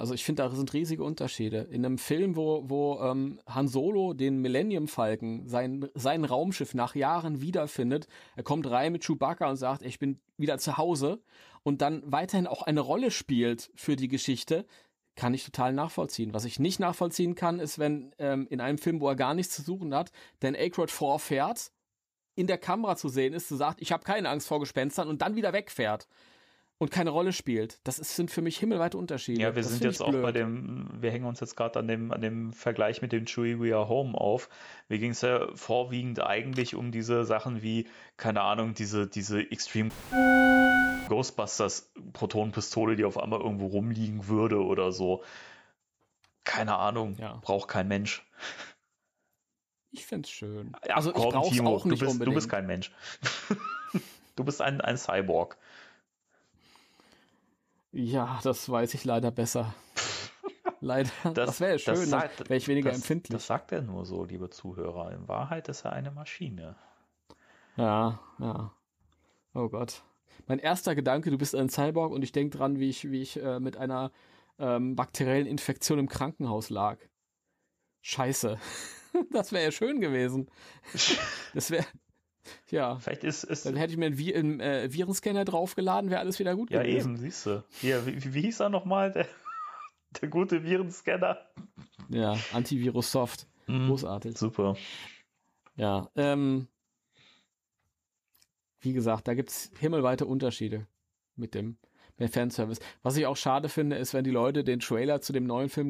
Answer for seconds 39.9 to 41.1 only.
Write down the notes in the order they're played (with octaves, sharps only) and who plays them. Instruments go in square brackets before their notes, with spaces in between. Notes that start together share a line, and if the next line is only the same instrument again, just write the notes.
[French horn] C4 [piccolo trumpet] F#5